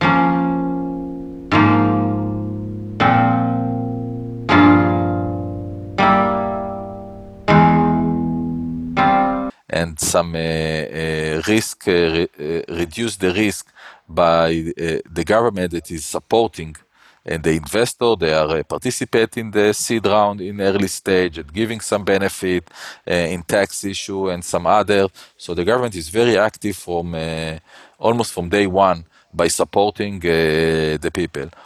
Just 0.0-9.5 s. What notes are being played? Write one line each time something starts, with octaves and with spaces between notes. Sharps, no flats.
F3 A#3 C#4
G#2 F3 A#3
A#2 F3 C4
G2 F3 A#3 F4 G#4
G3 A#3 E4
E2 E3 G#3
G3 C4 F4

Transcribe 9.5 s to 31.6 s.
and some uh, uh, risk, re reduce the risk by the government that is supporting and the investor they are uh, participating in the seed round in early stage and giving some benefit uh, in tax issue and some other. So the government is very active from uh, almost from day one by supporting uh, the people.